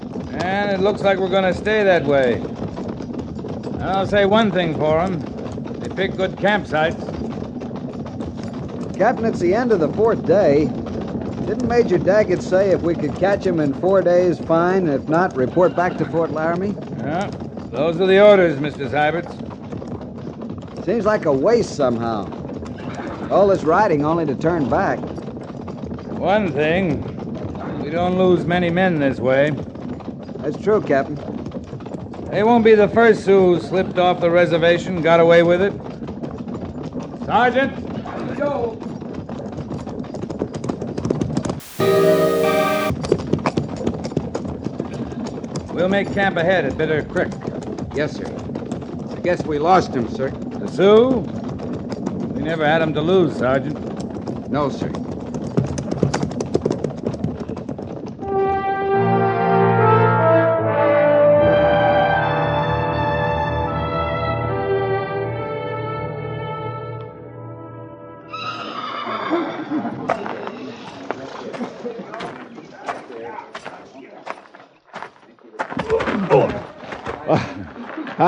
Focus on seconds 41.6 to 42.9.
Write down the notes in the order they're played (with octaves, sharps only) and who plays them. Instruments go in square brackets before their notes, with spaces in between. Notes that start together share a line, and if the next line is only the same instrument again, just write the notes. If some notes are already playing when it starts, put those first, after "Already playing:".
[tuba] F#2 [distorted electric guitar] E3 [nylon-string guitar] G4 [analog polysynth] D#5
[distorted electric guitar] G#3 D4 [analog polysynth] D#5 G5 D6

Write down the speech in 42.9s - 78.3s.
We'll make camp ahead at Bitter Creek. Yes, sir. I guess we lost him, sir. The Sioux? We never had him to lose, Sergeant. No, sir.